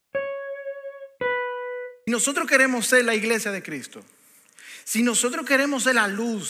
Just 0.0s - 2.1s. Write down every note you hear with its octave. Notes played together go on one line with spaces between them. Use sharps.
C#5
B4